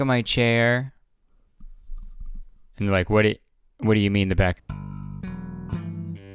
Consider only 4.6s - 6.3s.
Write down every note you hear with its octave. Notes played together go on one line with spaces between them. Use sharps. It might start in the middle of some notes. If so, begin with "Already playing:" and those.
G1
E1 F#3
G2 E3 F3 A3
G2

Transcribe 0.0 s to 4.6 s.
of my chair. And they're like, what do, what do you mean the back